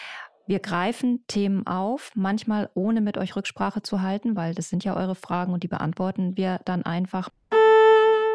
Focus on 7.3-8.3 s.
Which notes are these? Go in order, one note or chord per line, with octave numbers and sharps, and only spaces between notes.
A4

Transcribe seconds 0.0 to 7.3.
Wir greifen Themen auf, manchmal ohne mit euch Rücksprache zu halten, weil das sind ja eure Fragen und die beantworten wir dann einfach.